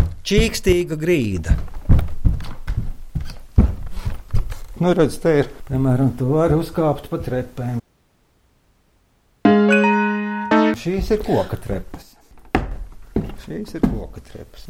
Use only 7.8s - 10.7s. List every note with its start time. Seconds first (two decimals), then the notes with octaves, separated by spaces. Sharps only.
9.45 G#3 F5
9.69 C#5 F#6 D#7
9.84 A#5
10.51 A3 D#4 A4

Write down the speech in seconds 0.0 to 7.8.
čīkstīga grīda. Nu, redz, te ir, piemēram, tu vari uzkāpt pa trepēm.